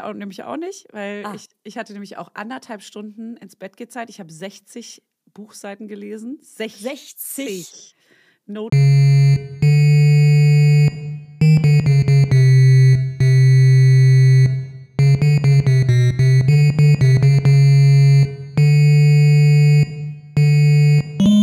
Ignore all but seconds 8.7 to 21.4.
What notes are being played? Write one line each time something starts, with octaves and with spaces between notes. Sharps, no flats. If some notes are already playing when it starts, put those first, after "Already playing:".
C#3
D3
D#3
D3
C#3
C#3
C3
C3
C#3
D3
C#3
C3
B2
C3
D3
D3
C3
C#3
C#3
D3
D3
G3
G#3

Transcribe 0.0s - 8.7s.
auch, nämlich auch nicht, weil ah. ich, ich hatte nämlich auch anderthalb Stunden ins Bett gezahlt. Ich habe 60 Buchseiten gelesen. 60. 60. No